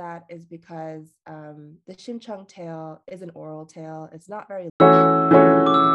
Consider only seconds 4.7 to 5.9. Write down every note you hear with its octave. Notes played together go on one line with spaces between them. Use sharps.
E3 A3 C#4 F#4 C#5 E6
E3 A3 C#4 F#4 C#5
D6
E6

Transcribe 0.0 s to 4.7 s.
that is because um, the Shim Chung tale is an oral tale. It's not very